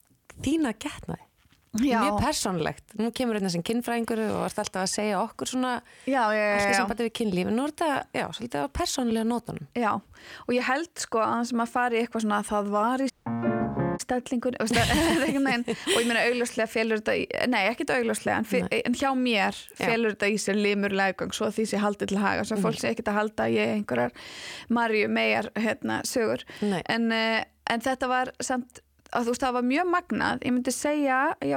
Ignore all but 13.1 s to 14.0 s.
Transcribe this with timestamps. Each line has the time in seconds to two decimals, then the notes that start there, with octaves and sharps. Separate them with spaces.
13.26 A#2
13.43 A3 D4 F4
13.59 C#2
13.77 C#3 F3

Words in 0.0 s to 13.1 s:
þína getnaði. Mjög persónlegt. Nú kemur hérna sem kinnfræðingur og ert alltaf að segja okkur svona já, já, já, alltaf sambandi við kynlíf. En nú er þetta, já, svolítið á persónlega nótunum. Já, og ég held sko að sem að fara í eitthvað svona að það var í